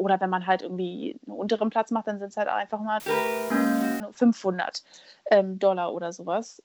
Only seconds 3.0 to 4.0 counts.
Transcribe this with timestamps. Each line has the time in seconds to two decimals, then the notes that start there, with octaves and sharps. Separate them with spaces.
3.06 A3 G4 A#4 B4
3.50 G#3 A#3 C#4 G6
3.81 F#4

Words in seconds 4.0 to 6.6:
nur 500 ähm, Dollar oder sowas.